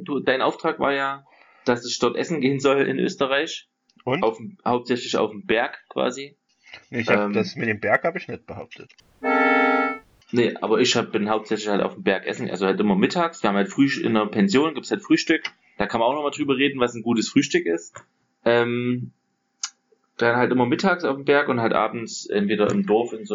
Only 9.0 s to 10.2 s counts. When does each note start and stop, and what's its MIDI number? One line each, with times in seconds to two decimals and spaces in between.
9.23 9.92 56
9.23 9.92 58
9.23 9.92 60
9.23 9.92 61
9.23 9.92 69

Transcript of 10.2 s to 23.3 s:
Nee, aber ich hab, bin hauptsächlich halt auf dem Berg essen, also halt immer mittags. Wir haben halt früh in der Pension, gibt's halt Frühstück. Da kann man auch nochmal drüber reden, was ein gutes Frühstück ist. Ähm, dann halt immer mittags auf dem Berg und halt abends entweder im Dorf in so